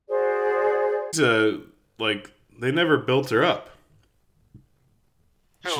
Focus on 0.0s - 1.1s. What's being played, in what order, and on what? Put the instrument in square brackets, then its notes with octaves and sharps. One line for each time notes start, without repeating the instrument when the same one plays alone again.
[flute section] F#4 G#4 C5 D5